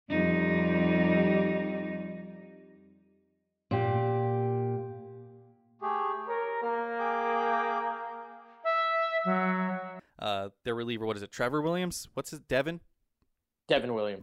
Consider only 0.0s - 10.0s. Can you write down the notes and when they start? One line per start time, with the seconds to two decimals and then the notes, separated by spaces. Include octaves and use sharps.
0.10 F2 G3 D#4
3.71 A#2 G4
5.82 A3 G4 G#4
6.28 A#4 C#5
6.62 A#3 F6
6.99 G#4 G5 D6
8.64 E5
9.25 F#3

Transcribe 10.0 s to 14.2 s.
Uh, their reliever, what is it? Trevor Williams? What's his Devin? Devin Williams.